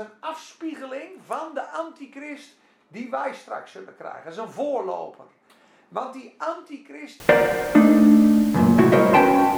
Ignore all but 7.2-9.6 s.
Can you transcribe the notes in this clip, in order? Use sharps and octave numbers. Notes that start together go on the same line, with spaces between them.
A#4 C5 D5 F#5
A3 D4 D#4
C#2 F#2 A#2
A2 C3 E4 F#4
G3 A#4 C5 C#5 D#5 E5
C#4 F#4 B4 G5 A5 C6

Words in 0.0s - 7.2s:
een afspiegeling van de antichrist die wij straks zullen krijgen. Dat is een voorloper. Want die antichrist